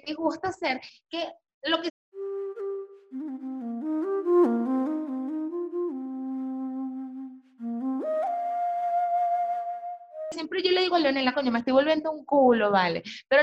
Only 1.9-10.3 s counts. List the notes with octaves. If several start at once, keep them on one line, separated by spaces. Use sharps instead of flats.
G4
A#4
G4
C4
D#4
C4
C4
A#3
D#4
G4
F4
A#3
C4
D#4
C4
D#4
F4
F4
C4
A#3
C4
D#5
G5
F5
D#5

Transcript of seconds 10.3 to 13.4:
siempre yo le digo a Leonela, coño, me estoy volviendo un culo, ¿vale? Pero